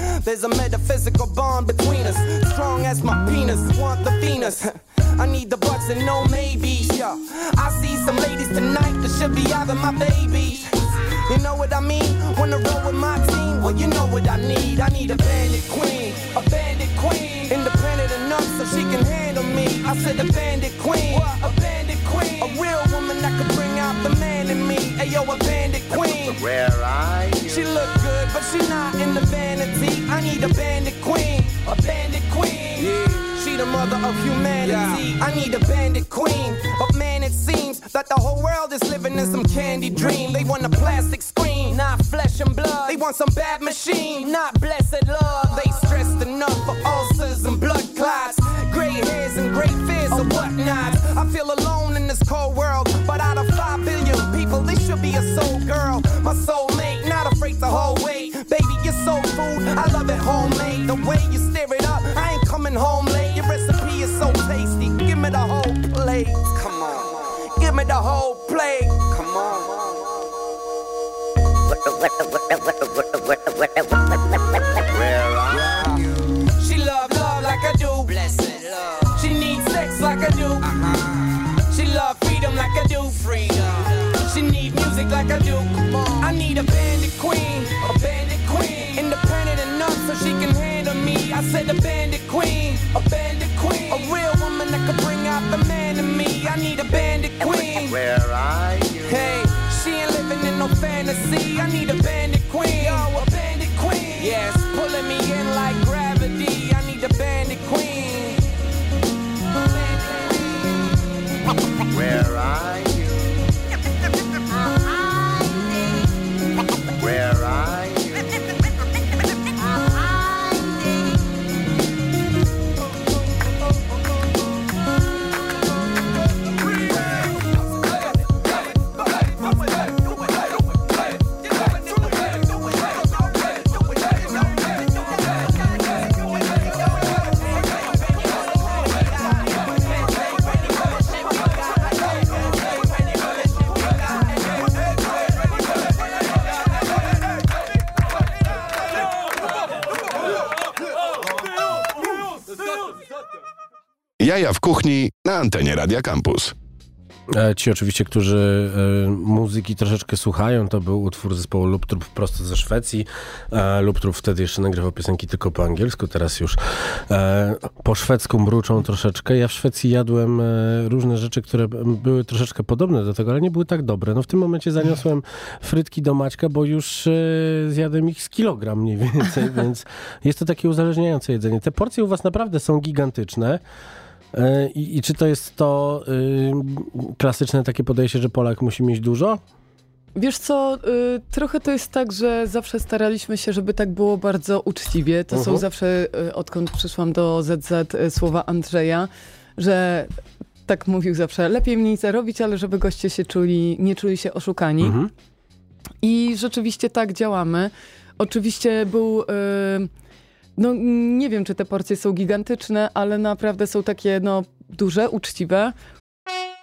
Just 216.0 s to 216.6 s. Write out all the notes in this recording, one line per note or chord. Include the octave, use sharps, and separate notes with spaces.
F#4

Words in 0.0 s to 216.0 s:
there's a metaphysical bond between us. Strong as my penis, want the Venus. I need the buts and no maybes, yeah. I see some ladies tonight that should be having my babies. You know what I mean? Wanna roll with my team? Well, you know what I need. I need a bandit queen, a bandit queen. Independent enough so she can handle me. I said a bandit queen, a bandit queen. A real woman that could bring out the man Ayo, a bandit queen. Where are you? She look good, but she not in the vanity. I need a bandit queen, a bandit queen. Yeah. She the mother of humanity. Yeah. I need a bandit queen. But man, it seems that the whole world is living in some candy dream. They want a plastic screen, not flesh and blood. They want some bad machine, not blessed love. They stressed enough for ulcers and blood clots. Gray hairs and great fears or whatnot. I feel alone girl. My soulmate, not afraid to hold weight. Baby, you're soul food. I love it homemade. The way you stir it up, I ain't coming home late. Your recipe is so tasty. Give me the whole plate. Come on. Give me the whole plate. Come on. Where are you? She love love like I do. Blessed love. She needs sex like I do. Uh-huh. She love freedom like I do. Freedom. She need music like I do. I need a bandit queen. A bandit queen. Independent enough so she can handle me. I said a bandit queen. A bandit queen. A real woman that could bring out the man in me. I need a bandit queen. Where are you? Hey, she ain't living in no fantasy. I need a bandit queen. Yo, Jaja w kuchni na antenie Radia Campus. E, Ci oczywiście, którzy e, muzyki troszeczkę słuchają, to był utwór zespołu Lubtrup prosto ze Szwecji. E, wtedy jeszcze nagrywał piosenki tylko po angielsku, teraz już e, po szwedzku mruczą troszeczkę. Ja w Szwecji jadłem różne rzeczy, które były troszeczkę podobne do tego, ale nie były tak dobre. No w tym momencie zaniosłem frytki do Maćka, bo już zjadłem ich z kilogram mniej więcej, więc jest to takie uzależniające jedzenie. Te porcje u was naprawdę są gigantyczne. E, I, I czy to jest to y, klasyczne takie podejście, że Polak musi mieć dużo? Wiesz co, y, trochę to jest tak, że zawsze staraliśmy się, żeby tak było bardzo uczciwie. To są Mhm. zawsze, y, odkąd przyszłam do ZZ, y, słowa Andrzeja, że tak mówił zawsze, lepiej mniej zarobić, ale żeby goście się czuli, nie czuli się oszukani. Mhm. I rzeczywiście tak działamy. Oczywiście był. y, no, nie wiem, czy te porcje są gigantyczne, ale naprawdę są takie no, duże, uczciwe.